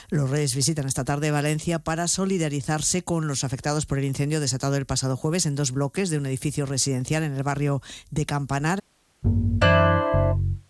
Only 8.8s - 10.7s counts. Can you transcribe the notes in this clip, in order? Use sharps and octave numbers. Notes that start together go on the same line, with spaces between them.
G#1 F#2 A#3
F#2 E3 D4 E4 C5
F#1